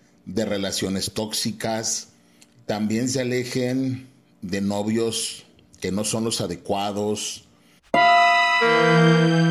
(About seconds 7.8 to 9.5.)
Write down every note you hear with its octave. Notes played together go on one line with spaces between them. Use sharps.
F5 B5 D#6 E6
E3 A#3 G6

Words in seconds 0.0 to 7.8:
de relaciones tóxicas, también se alejen de novios que no son los adecuados.